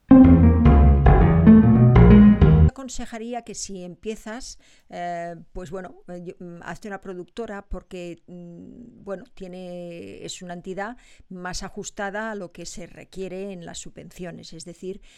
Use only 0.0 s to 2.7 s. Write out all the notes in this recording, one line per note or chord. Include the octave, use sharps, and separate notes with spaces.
C4
E2
A#3
C#2
F#1
E2
A3
A#2
B2
A#1
G#3
D#2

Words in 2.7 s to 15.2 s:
aconsejaría que si empiezas, eh, pues bueno, eh, mm, hazte una productora porque, mm, bueno, tiene, es una entidad más ajustada a lo que se requiere en las subvenciones, es decir,